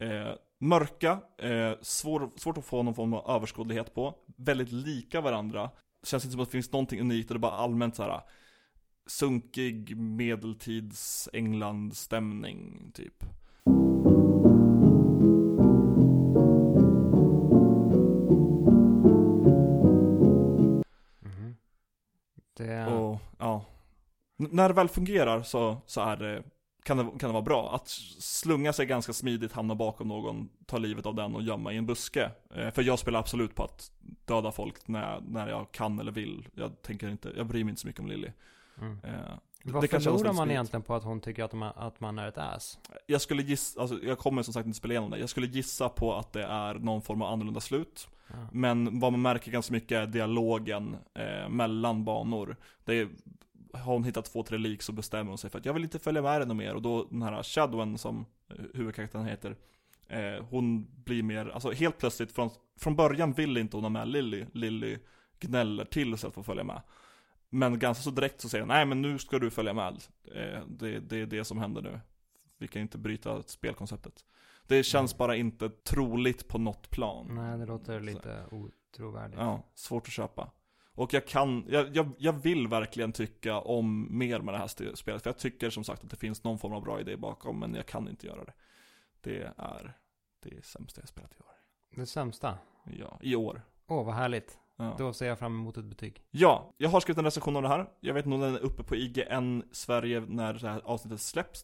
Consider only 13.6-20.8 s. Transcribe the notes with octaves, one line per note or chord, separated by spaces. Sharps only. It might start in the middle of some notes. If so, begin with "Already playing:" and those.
C2 C3 E3 G3
G2 D#3 F#3 B3 D4
A#1 A#2 G3 A#3 D#4
G1 F2 C3 D#3 G#3
A2 E3 G#3
C2 B2 G3
F1 F2 C3
F#1 F#2 D#3 F#3 A#3
F1 E2 B2 G3 C4
D#2 D3 F#3 A#3
A#2 F#3 A3 C#4 F4
A1 A2 F#3 B3
D#2 D3 F3
A#1 A#2 G3
G#2 F3 A3
D2 C#3 F3
G2 D#3 F#3 B3 D#4
F2 C#3 F3 G#3 B3
C#3 E3 G#3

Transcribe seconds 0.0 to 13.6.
mörka, svår, svårt att få någon form av överskådlighet på, väldigt lika varandra. Känns inte som att det finns någonting unikt och det är bara allmänt så här sunkig medeltids England-stämning typ.